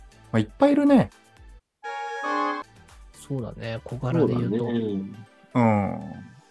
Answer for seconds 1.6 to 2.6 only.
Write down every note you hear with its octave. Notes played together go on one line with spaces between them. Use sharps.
A#4 C#5 G#5
C4 D4 G#4 C5 D5 C6 C#6 D#6